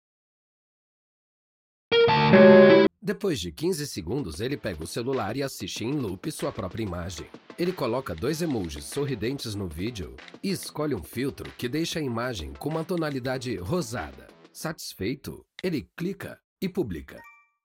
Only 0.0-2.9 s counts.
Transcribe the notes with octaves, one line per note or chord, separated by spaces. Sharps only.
A#4
D2 A5
G#3 F#4 G4 C#5
E4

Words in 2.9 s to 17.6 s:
Depois de 15 segundos, ele pega o celular e assiste em loop sua própria imagem. Ele coloca dois emojis sorridentes no vídeo e escolhe um filtro que deixa a imagem com uma tonalidade rosada. Satisfeito, ele clica e publica.